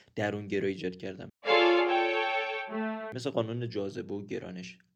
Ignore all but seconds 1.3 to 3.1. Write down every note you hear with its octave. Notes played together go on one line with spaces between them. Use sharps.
F4 G#4 A4 C#5 D5 F5
A4 C#5 G5
A3